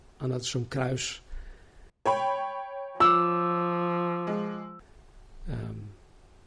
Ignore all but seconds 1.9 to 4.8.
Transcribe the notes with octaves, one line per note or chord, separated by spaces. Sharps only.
C#5 G5 B5
F3 F4 D6 E6
G#3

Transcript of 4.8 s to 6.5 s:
um,